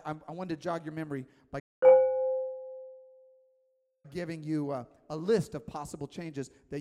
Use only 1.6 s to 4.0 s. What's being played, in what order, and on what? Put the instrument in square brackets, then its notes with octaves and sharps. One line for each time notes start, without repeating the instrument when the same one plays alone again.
[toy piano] C5 G#5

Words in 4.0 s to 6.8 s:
giving you a list of possible changes that